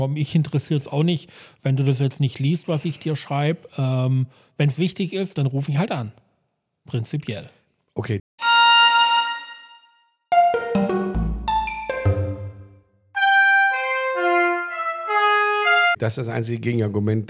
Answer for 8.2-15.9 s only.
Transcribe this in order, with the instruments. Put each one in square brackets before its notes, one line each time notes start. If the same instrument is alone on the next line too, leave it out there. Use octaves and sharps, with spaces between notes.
[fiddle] A#5 F6
[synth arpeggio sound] F5
A#4
G3
F#4
A1
A5
D7
C5
G2
[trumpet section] G5
C5
F4
E5
G#4
F5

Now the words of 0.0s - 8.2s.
mal, mich interessiert es auch nicht, wenn du das jetzt nicht liest, was ich dir schreibe. Ähm, wenn es wichtig ist, dann rufe ich halt an. Prinzipiell. Okay,